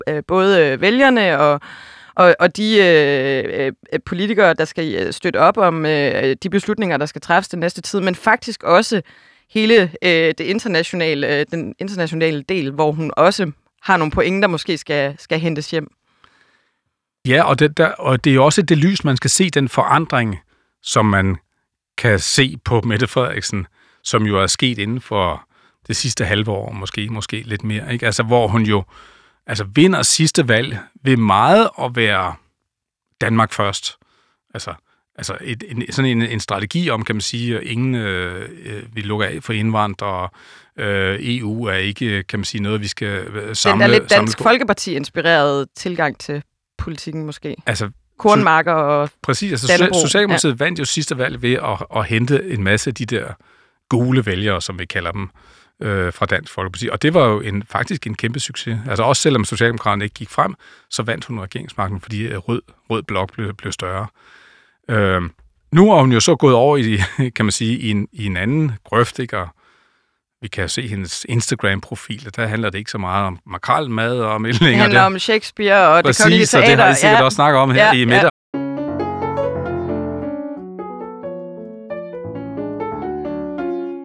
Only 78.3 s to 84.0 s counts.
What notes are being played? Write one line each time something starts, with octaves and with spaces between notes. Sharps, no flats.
C#3 C#4
D4
F#1
G#4
C#3 A4
C#5
B4
F1
F4
A3 D4
C#4 D4
F#3
G#4
B3
A4
F3 C#5
A3
F3 D5
B4
A1
C#4
G#3 D4
A4
D2
F#4
F#3 D4
C#4 F4